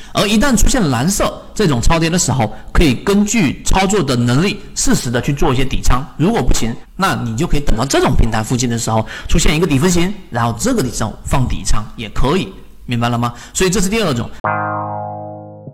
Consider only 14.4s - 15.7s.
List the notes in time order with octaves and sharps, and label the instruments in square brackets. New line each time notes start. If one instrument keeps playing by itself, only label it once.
[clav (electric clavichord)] G#2 D#3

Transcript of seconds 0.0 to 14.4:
而一旦出现蓝色这种超跌的时候，可以根据操作的能力，适时的去做一些底仓。如果不行，那你就可以等到这种平台附近的时候，出现一个底分型，然后这个地方放底仓也可以。明白了吗？所以这是第二种。